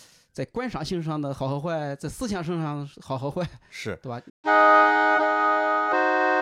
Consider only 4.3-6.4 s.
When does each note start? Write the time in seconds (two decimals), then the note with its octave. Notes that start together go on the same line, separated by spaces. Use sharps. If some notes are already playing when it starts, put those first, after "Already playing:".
4.45 D#4 G#4 D#5 F#5
5.18 D#4 G#4 D#5 F#5
5.92 D#4 F#4 C5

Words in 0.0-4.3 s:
在观赏性上的好和坏，在思想上上好和坏，是，对吧？